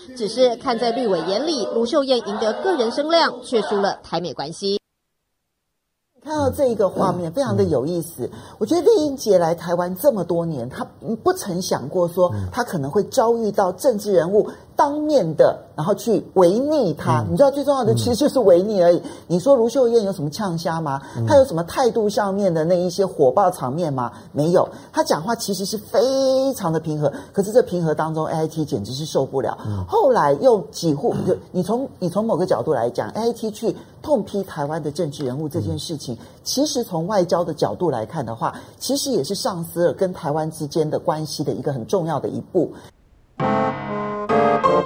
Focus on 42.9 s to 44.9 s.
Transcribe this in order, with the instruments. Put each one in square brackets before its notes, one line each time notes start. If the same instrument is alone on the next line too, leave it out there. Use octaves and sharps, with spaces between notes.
[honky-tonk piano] F#1 G#2 [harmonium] A3 C4
[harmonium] G#3
[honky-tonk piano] G#1 A3 D#6 [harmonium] D3 A#3 G#4
[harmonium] F#2 D3 F3 [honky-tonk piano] C5 C6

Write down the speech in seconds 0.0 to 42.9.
只是看在绿委眼里，卢秀燕赢得个人声量，却输了台美关系。看到这一个画面，非常的有意思。我觉得丽英杰来台湾这么多年，他不曾想过说他可能会遭遇到政治人物。当面的，然后去违逆他，嗯、你知道最重要的其实就是违逆而已。嗯、你说卢秀燕有什么呛虾吗？嗯、他有什么态度上面的那一些火爆场面吗？没有，她讲话其实是非常的平和。可是这平和当中，AIT 简直是受不了。嗯、后来又几乎 就你从你从某个角度来讲，AIT 去痛批台湾的政治人物这件事情，嗯、其实从外交的角度来看的话，其实也是丧失了跟台湾之间的关系的一个很重要的一步。